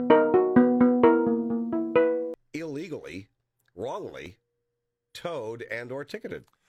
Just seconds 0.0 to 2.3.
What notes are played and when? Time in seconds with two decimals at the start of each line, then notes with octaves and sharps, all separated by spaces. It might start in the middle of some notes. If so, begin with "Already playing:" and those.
Already playing: B3
0.10 D#4 A#4
0.34 F#4
0.56 B3
0.80 B3
1.03 E4 A#4
1.27 A#3
1.50 A#3
1.73 E4
1.96 E4 B4